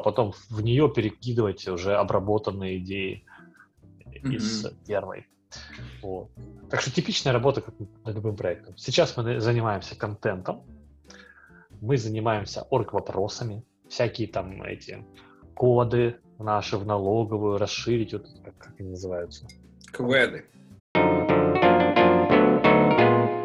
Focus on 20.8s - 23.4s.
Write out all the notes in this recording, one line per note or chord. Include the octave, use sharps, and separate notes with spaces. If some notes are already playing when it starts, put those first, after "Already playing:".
F#2 D3 F3 D#4
F#2 D3 F3
F#4
F#2 F3 A#3 D4 F4
D4
F#2 F3 A#3 D4 F4
D2 D3 F#3 B3
D2 D3 F#3 B3 D#4 F#4
A#4
A#2 G#3 B3 F4 G#4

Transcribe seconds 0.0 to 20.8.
потом в нее перекидывать уже обработанные идеи mm из первой. Вот. Так что типичная работа как над любым проектом. Сейчас мы занимаемся контентом, мы занимаемся орг-вопросами, всякие там эти коды наши в налоговую расширить, вот как, как они называются? Кведы.